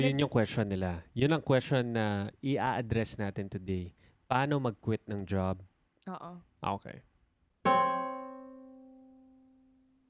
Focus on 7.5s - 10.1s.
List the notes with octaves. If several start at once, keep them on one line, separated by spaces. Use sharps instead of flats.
C4 C#5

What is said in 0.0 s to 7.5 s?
yun yung question nila. Yun ang question na i-address natin today. Paano mag-quit ng job? oo, Ah, Okay.